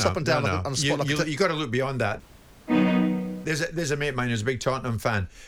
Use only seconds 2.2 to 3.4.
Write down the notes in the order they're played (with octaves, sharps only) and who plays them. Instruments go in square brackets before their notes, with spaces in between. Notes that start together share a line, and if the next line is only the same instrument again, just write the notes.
[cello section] D#3 F#3 B3 D#4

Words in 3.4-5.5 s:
There's a, there's a mate of mine who's a big Tottenham fan.